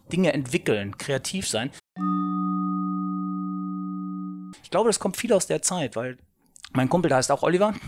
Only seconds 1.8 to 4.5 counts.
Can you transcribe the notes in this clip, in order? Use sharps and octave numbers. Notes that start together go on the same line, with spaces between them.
F#3 D4 D#6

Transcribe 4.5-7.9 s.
Ich glaube, das kommt viel aus der Zeit, weil mein Kumpel, da heißt auch Oliver.